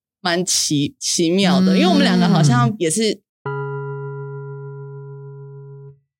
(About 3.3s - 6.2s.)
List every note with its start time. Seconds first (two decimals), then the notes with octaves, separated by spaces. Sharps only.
3.45 C#3 G#4 B5 F6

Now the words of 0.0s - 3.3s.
蛮奇奇妙的，因为我们两个好像也是。